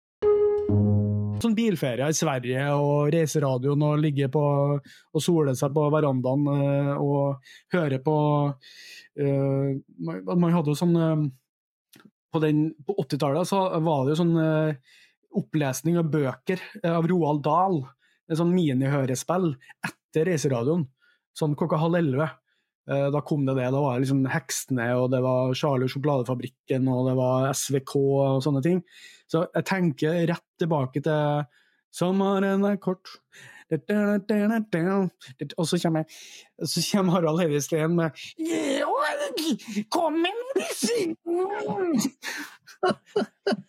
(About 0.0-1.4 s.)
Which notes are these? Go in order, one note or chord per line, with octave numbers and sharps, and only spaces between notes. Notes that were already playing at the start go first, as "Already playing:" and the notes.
G#4
G#2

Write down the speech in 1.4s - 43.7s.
sånn bilferie i Sverige og reiseradioen og ligge på og sole seg på verandaen eh, og høre på eh, Man hadde jo sånn uh, På, på 80-tallet så var det jo sånn opplesning av bøker av Roald Dahl. en sånn minihørespill etter reiseradioen, sånn klokka halv elleve. Eh, da kom det det. Da var det liksom Heksene, og det var Charlie Sjokoladefabrikken, og det var SVK og sånne ting. Så jeg tenker rett tilbake til Sommeren er kort Og så kommer, så kommer Harald Heidi Steen med Kom med medisin!